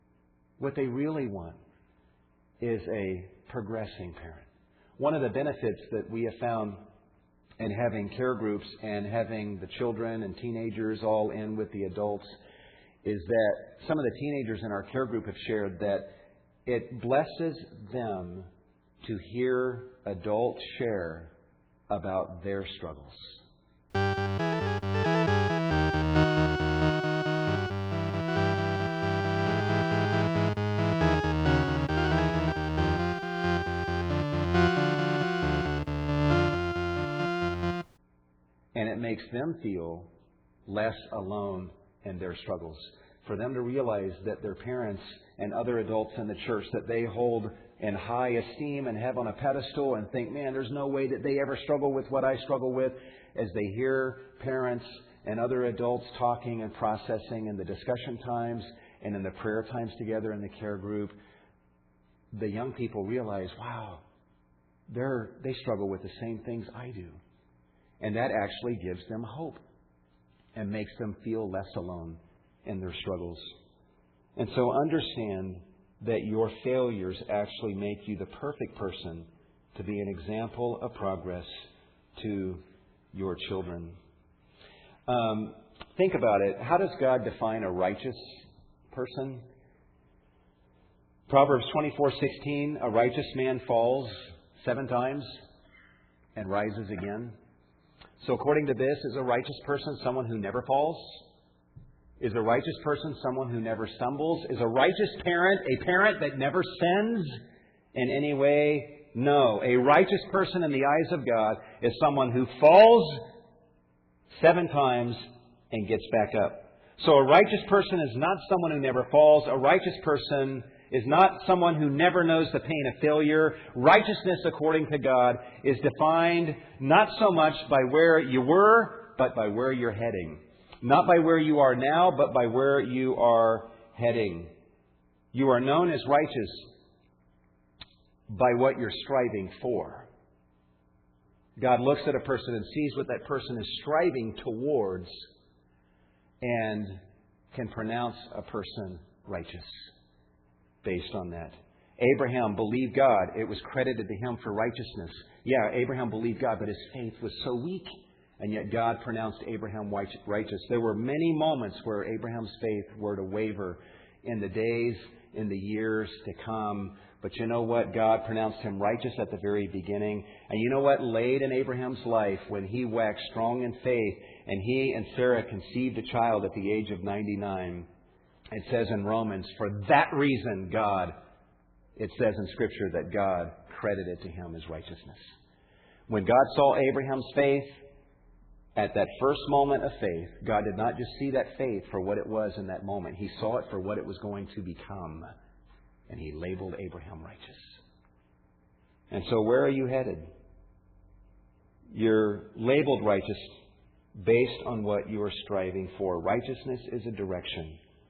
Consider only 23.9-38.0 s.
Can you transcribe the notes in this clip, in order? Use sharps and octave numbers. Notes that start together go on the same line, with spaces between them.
G2 G4
G2
E3 G#4
A4
G2
G#4
G2
A4
E3 G#4
A4
G2 G#4
E3
D#2 G4
D#2
D#3 F#4
D#2
D#2
D#3
D#3
D#3
G2
G2
E3
E3
F#4
G2 G4
E3
E3
G2
E3
G#2
E3
G#2
E3
G#2
G#2
E3
D#2 G#4
D#2
C#3 F#4
D#2
D#2 G4
F4
F#4
E3 G4
G#4
D#2
G4
D#2
F2 G4
F3
F3
F2
F2
F2
D3
F2
F3 F#4
D3
F3
F3
D2
D2
D2
D3
F2 F4
F2
F2
D3
F3
F2
F3